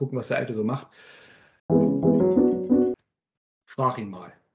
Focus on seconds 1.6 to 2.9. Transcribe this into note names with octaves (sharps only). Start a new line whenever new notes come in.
E3 G#3 B3
C#3
E3 G#3 B3
F#3
B3 D4 F#4
F#3
B3 D4 F#4